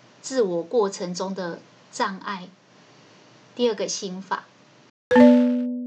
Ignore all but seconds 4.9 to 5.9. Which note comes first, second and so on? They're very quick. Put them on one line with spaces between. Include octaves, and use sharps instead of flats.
B4 B3 D5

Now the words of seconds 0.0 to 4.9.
自我过程中的障碍。第二个心法。